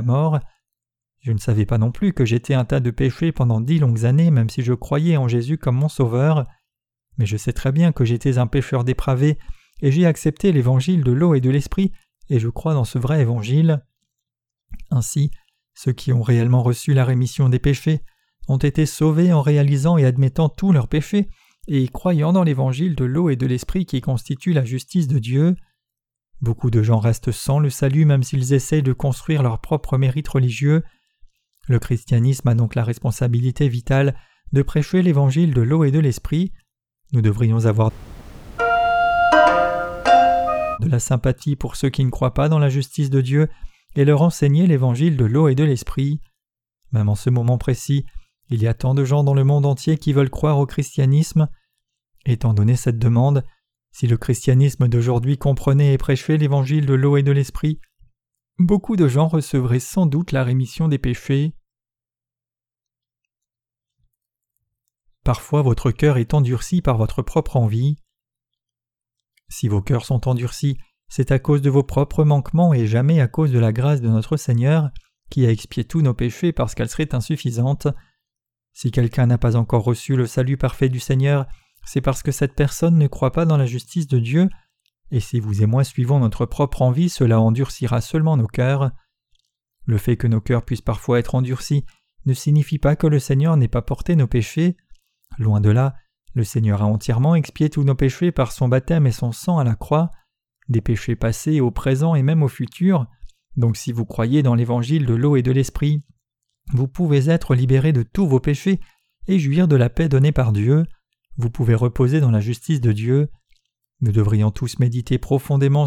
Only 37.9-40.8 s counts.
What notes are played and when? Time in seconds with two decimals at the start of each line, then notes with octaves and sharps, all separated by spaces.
38.59 A#4 F5
39.32 D#4 B5
39.47 F3
40.05 C4 F5
40.47 D#5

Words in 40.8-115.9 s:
de la sympathie pour ceux qui ne croient pas dans la justice de Dieu et leur enseigner l'évangile de l'eau et de l'esprit. Même en ce moment précis, il y a tant de gens dans le monde entier qui veulent croire au christianisme. Étant donné cette demande, si le christianisme d'aujourd'hui comprenait et prêchait l'évangile de l'eau et de l'esprit, beaucoup de gens recevraient sans doute la rémission des péchés. Parfois votre cœur est endurci par votre propre envie. Si vos cœurs sont endurcis, c'est à cause de vos propres manquements et jamais à cause de la grâce de notre Seigneur, qui a expié tous nos péchés parce qu'elle serait insuffisante. Si quelqu'un n'a pas encore reçu le salut parfait du Seigneur, c'est parce que cette personne ne croit pas dans la justice de Dieu, et si vous et moi suivons notre propre envie, cela endurcira seulement nos cœurs. Le fait que nos cœurs puissent parfois être endurcis ne signifie pas que le Seigneur n'ait pas porté nos péchés. Loin de là, le Seigneur a entièrement expié tous nos péchés par son baptême et son sang à la croix, des péchés passés au présent et même au futur. Donc si vous croyez dans l'évangile de l'eau et de l'esprit, vous pouvez être libérés de tous vos péchés et jouir de la paix donnée par Dieu. Vous pouvez reposer dans la justice de Dieu. Nous devrions tous méditer profondément